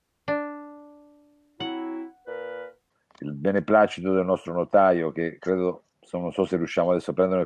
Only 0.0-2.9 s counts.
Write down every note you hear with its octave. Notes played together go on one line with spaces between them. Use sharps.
D4
F#3 C4 E4 F#5
A#2 A#4 B4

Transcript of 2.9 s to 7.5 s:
il beneplacito del nostro notaio che credo non so se riusciamo adesso a prendere il